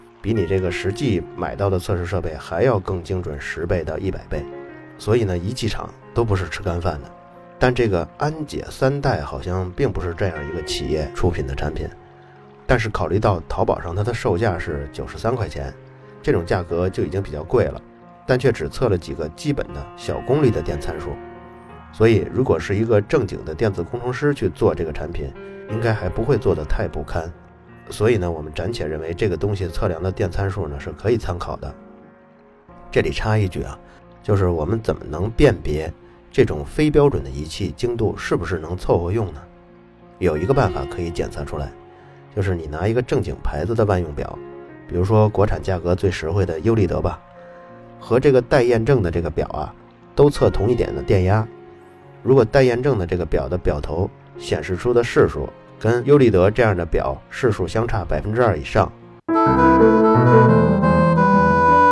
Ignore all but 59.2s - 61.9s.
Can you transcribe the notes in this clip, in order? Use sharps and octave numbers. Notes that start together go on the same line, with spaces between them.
E4
A4
C2
B4
E4
A3 B4
E4
A4
B2
B4
A3
E2 C5
G3
E2 C5
E2
G3 B4
E2
E2
D4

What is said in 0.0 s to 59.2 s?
比你这个实际买到的测试设备还要更精准十倍到一百倍，所以呢，仪器厂都不是吃干饭的。但这个安解三代好像并不是这样一个企业出品的产品，但是考虑到淘宝上它的售价是九十三块钱，这种价格就已经比较贵了，但却只测了几个基本的小功率的电参数，所以如果是一个正经的电子工程师去做这个产品，应该还不会做得太不堪。所以呢，我们暂且认为这个东西测量的电参数呢是可以参考的。这里插一句啊，就是我们怎么能辨别这种非标准的仪器精度是不是能凑合用呢？有一个办法可以检测出来，就是你拿一个正经牌子的万用表，比如说国产价格最实惠的优立德吧，和这个待验证的这个表啊，都测同一点的电压。如果待验证的这个表的表头显示出的示数，跟优立德这样的表示数相差百分之二以上，